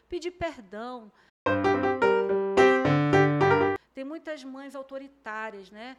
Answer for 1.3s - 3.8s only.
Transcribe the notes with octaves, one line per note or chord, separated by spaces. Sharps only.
G2 C5
G4
C4
G4
G3 A#4
G3
C4 G4
D3
D3 G4
G2 G4
A#4
G4